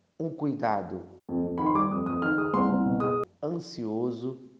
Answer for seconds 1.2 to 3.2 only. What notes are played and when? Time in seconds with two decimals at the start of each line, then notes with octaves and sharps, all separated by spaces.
1.29 F2
1.44 F2
1.58 D#3 B5
1.66 C6
1.74 G3 D6
1.90 F2 D#6
2.06 F2 D#6
2.22 D#3 F6
2.37 G#3 D#6
2.53 C2 C6
2.69 C2
2.85 B2
3.00 G#3 D#6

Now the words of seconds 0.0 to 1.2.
um cuidado